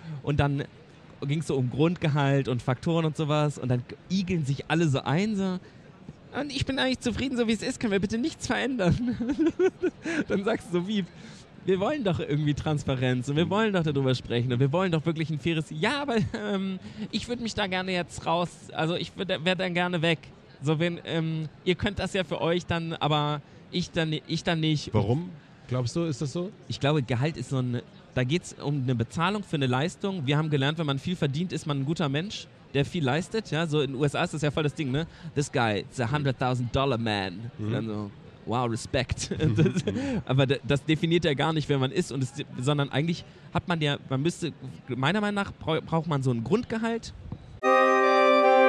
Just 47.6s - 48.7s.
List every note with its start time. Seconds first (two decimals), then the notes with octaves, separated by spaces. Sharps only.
47.63 C4 G4 D#5 D#6
48.03 D5 D6
48.43 C4 G4 G5